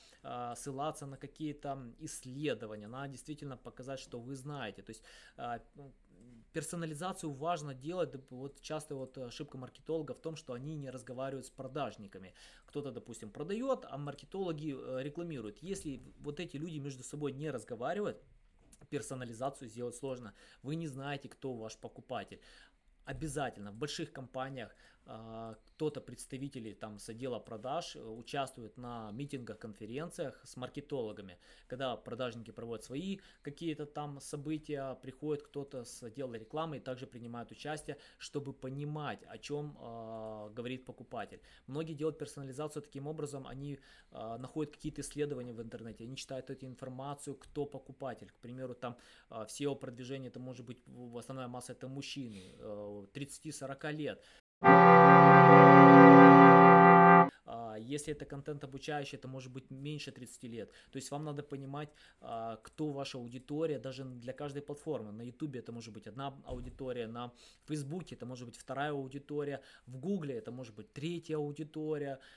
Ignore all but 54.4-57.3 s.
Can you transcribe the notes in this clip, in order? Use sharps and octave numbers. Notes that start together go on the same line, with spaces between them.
C#3 F3 C#4 G4 B4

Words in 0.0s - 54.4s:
э, ссылаться на какие-то исследования, надо действительно показать, что вы знаете. То есть э, персонализацию важно делать, вот часто вот ошибка маркетолога в том, что они не разговаривают с продажниками. Кто-то, допустим, продает, а маркетологи э, рекламируют. Если вот эти люди между собой не разговаривают, персонализацию сделать сложно. Вы не знаете, кто ваш покупатель обязательно в больших компаниях а, кто-то представители там с отдела продаж э, участвует на митингах, конференциях с маркетологами, когда продажники проводят свои какие-то там события, приходит кто-то с отдела рекламы и также принимает участие, чтобы понимать, о чем э, говорит покупатель. Многие делают персонализацию таким образом, они э, находят какие-то исследования в интернете, они читают эту информацию, кто покупатель. К примеру, там э, в SEO продвижении это может быть основная масса это мужчины, э, 30-40 лет.